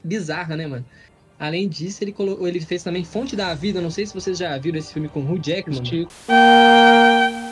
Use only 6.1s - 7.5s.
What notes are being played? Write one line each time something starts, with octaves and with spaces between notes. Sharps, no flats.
A#3 G5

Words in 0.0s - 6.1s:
bizarra, né, mano? Além disso, ele, colocou, ele fez também Fonte da Vida. Não sei se vocês já viram esse filme com Hugh Jackman.